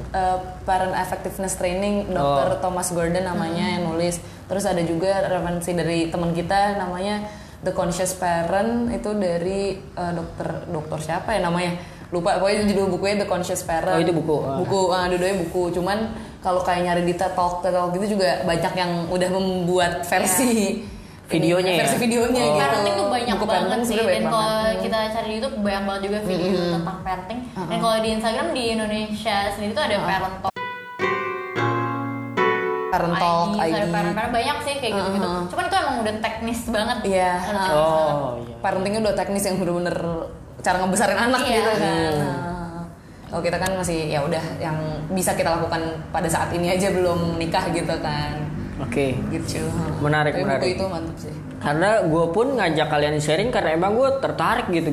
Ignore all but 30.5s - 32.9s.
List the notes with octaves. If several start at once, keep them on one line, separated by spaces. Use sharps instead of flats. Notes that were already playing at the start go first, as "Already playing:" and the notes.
B4
F#4 G4 C5
A#2 C#4 C5
F#4 A4 B4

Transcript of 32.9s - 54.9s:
Parent Talk ID, ID. ada parent parent banyak sih kayak gitu gitu cuman itu emang udah teknis banget Iya. Harus teknis banget. Oh, iya. parentingnya udah teknis yang bener-bener cara ngebesarin anak Iya. gitu kan. Nah, Kalau kita kan masih ya udah yang bisa kita lakukan pada saat ini aja belum nikah gitu kan. Oke. Gitu. Menarik, Tapi menarik. buku itu mantap sih. Karena gue pun ngajak kalian sharing karena emang gue tertarik gitu.